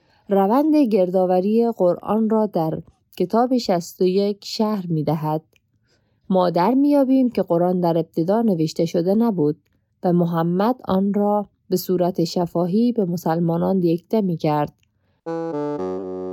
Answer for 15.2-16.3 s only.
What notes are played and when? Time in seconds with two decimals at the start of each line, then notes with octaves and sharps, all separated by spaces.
15.26 E3
15.52 D3
15.78 F#2
15.98 G2
16.03 F#2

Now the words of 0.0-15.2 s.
روند گردآوری قرآن را در کتاب 61 شهر می دهد. ما در میابیم که قرآن در ابتدا نوشته شده نبود و محمد آن را به صورت شفاهی به مسلمانان دیکته می کرد.